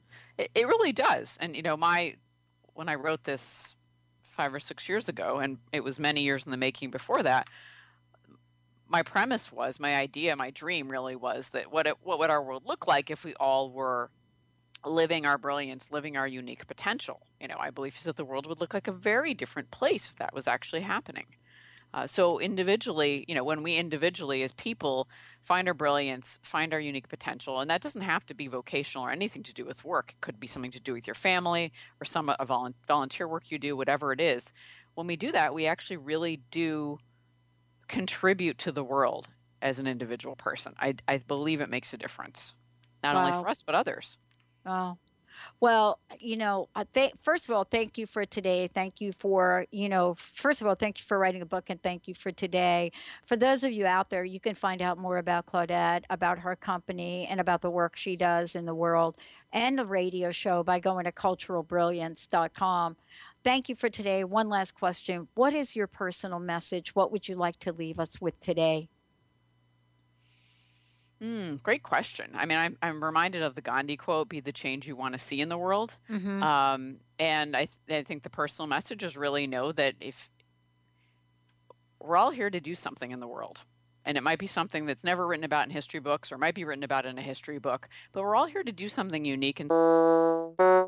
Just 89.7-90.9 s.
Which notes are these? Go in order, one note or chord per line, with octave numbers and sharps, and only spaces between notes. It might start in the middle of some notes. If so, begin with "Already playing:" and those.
Already playing: E3
F#3